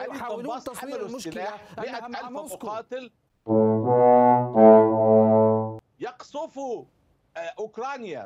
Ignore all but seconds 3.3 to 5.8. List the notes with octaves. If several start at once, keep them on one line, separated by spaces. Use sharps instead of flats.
A2
B2
A2
A2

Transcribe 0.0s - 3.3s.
يحاولون تصوير المشكلة أنها مع مقاتل